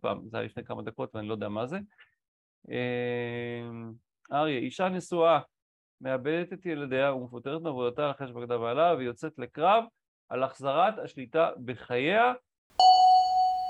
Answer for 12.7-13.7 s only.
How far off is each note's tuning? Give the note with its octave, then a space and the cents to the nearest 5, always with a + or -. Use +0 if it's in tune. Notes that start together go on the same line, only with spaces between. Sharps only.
F#5 +5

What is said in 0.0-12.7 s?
פעם, זה היה לפני כמה דקות ואני לא יודע מה זה. אה, אריה, אישה נשואה מאבדת את ילדיה ומפוטרת מעבודתה אחרי שבגדה בעלה ויוצאת לקרב על החזרת השליטה בחייה,